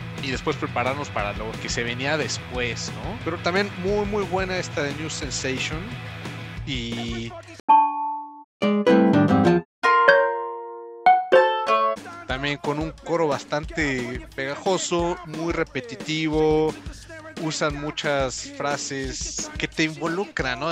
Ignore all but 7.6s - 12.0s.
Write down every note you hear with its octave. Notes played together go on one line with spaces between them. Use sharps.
D4 A5 C#6
G#3 D5
G3 A3 C4 E4 B4
A2 D#3 G3 D4
F2 G#2 G3 C4
E2 F3 F4 E5 A5
F4 A#4 C6
C#5 G6
F#5
F#4 A4 C5 A5
A3 C#5